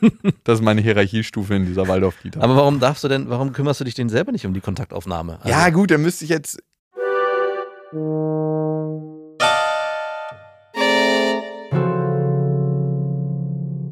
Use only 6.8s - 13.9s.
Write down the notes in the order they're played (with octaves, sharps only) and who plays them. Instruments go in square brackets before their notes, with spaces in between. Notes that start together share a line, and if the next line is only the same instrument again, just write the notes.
[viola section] F#4 G4 D5 [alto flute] B4
[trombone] D#3
[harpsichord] D5 D#5 F5 F#5 A5 D6
[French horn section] A3 C4 G#4 [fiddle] D5 A#5
[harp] C#3 E3 F3 C4 F#4 A4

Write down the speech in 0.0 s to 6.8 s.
das ist meine Hierarchiestufe in dieser Waldorf-Kita. Aber warum darfst du denn, warum kümmerst du dich denn selber nicht um die Kontaktaufnahme? Also, Ja, gut, dann müsste ich jetzt.